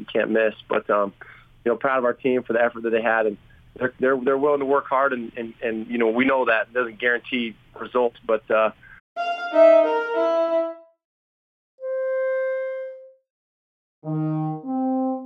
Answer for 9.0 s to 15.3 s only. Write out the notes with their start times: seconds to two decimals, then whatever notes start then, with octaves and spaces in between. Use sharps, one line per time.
9.17 F5
9.51 D#4 E5
9.85 A#4
10.15 E4
11.81 C5
14.04 D#3
14.64 C4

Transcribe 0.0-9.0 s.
you can't miss. But um, you know, proud of our team for the effort that they had, and they're they're, they're willing to work hard, and, and and you know, we know that doesn't guarantee results, but uh,